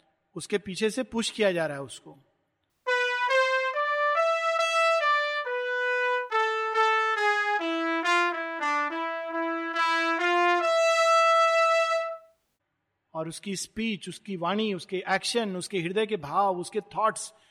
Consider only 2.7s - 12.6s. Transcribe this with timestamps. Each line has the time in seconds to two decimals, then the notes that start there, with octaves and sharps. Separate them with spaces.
2.87 B4
3.30 C5
3.73 D5
4.15 E5
4.59 E5
5.01 D5
5.45 B4
6.30 A4
6.73 A4
7.17 G#4
7.59 E4
8.03 F4
8.31 E4
8.60 D4
8.89 E4
9.31 E4
9.74 E4
10.17 F4
10.60 E5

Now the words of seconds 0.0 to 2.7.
उसके पीछे से पुश किया जा रहा है उसको।